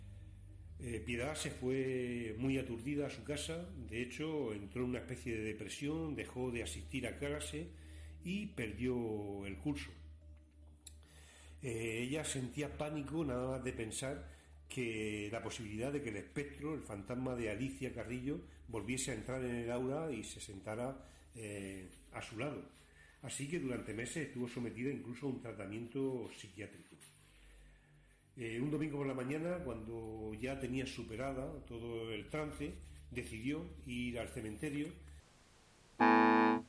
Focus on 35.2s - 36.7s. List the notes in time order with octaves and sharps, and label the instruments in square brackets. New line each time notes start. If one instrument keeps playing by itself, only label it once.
[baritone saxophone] A2 [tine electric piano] B3 G#5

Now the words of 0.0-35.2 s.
Eh, Piedad se fue muy aturdida a su casa, de hecho entró en una especie de depresión, dejó de asistir a clase y perdió el curso. Eh, ella sentía pánico nada más de pensar que la posibilidad de que el espectro, el fantasma de Alicia Carrillo, volviese a entrar en el aula y se sentara eh, a su lado. Así que durante meses estuvo sometida incluso a un tratamiento psiquiátrico. Eh, un domingo por la mañana, cuando ya tenía superada todo el trance, decidió ir al cementerio